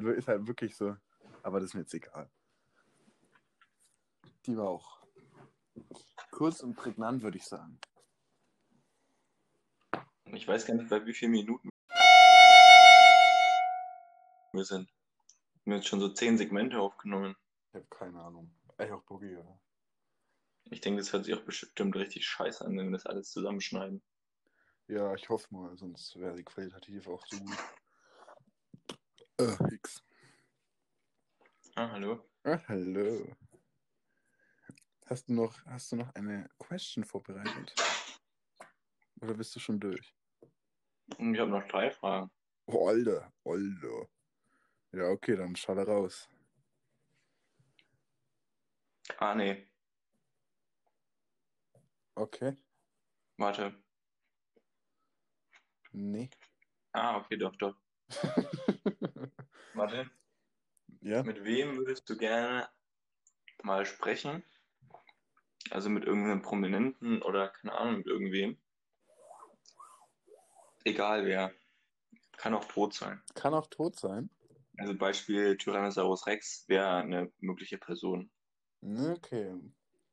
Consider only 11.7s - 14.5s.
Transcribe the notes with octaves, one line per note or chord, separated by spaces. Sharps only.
F5 F#5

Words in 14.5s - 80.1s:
wir sind. Wir haben jetzt schon so zehn Segmente aufgenommen. Ich habe keine Ahnung. Echt auch Boogie, oder? Ich denke, das hört sich auch bestimmt richtig scheiße an, wenn wir das alles zusammenschneiden. Ja, ich hoffe mal, sonst wäre die qualitativ auch so gut. Äh, X. Ah, hallo. Ah, hallo. Hast du noch, hast du noch eine Question vorbereitet? Oder bist du schon durch? Ich habe noch drei Fragen. Oh, Alter, Alter. Ja, okay, dann schalle raus. Ah, nee. Okay. Warte. Nee. Ah, okay, doch, doch. Warte. ja? Mit wem würdest du gerne mal sprechen? Also mit irgendeinem Prominenten oder keine Ahnung, mit irgendwem. Egal wer. Kann auch tot sein. Kann auch tot sein. Also Beispiel Tyrannosaurus Rex wäre eine mögliche Person. Okay.